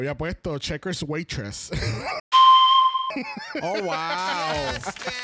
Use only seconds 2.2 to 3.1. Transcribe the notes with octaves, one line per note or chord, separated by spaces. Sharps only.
C6